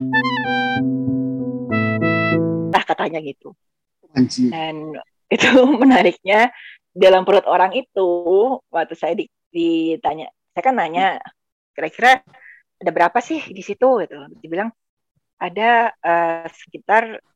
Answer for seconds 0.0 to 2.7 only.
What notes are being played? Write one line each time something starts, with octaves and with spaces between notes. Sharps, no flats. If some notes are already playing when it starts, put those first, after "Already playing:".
Already playing: C3
B3 A5
C6
B5
A5
B3 G5
C3
C3
B3
A2 E5
E3 E5
E3